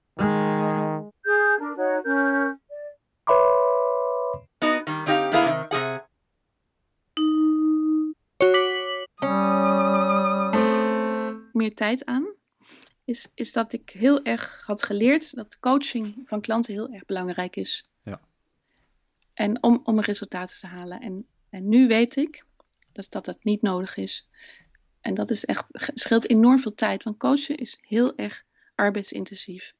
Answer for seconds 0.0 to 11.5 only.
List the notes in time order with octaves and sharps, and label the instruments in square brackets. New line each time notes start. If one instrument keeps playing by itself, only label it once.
[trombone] D#3 [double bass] G#3
[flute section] G#4 G6
D4 A#4
D#4 F#4 C#5 F#6
C#4 A#4 G6
D5
[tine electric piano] B4 C#5 E5 B5 C6 D6
[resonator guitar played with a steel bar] B3 D#4 F#4 D#5
D#3 G3
D3 C4 D#4 G4 D#5 F5
D3 A#3 B3 E4 G#4 F5
C3 D#3
C3 G3 G#4 F#5
[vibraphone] D#4
[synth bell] F#4 C#5
D6 B6 F#7
[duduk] G3 [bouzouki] C#4 [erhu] D#6
[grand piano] A3 C4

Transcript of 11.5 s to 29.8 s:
meer tijd aan, is, is dat ik heel erg had geleerd dat coaching van klanten heel erg belangrijk is. Ja. En om, om resultaten te halen. En, en nu weet ik dus dat dat niet nodig is. En dat is echt, scheelt enorm veel tijd, want coachen is heel erg arbeidsintensief.